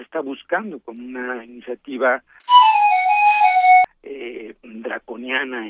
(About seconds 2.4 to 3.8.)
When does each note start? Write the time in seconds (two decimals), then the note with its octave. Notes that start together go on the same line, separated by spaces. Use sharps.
2.48 B5
2.61 A5
2.73 G#5
2.90 F#5
3.07 G#5
3.25 G#5
3.42 F#5
3.59 F#5